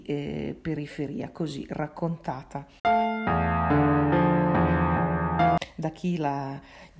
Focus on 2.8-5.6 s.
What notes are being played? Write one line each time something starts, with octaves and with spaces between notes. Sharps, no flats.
A3 F5
E2
D3
F3
E2
E2
E3 F5